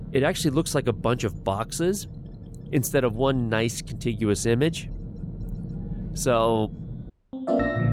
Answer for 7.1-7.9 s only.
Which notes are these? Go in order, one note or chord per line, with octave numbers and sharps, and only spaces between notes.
C4
A#3 B3 C#4 F4 D5 E5
A1 D4 E6 A#6
A#2 D3 F3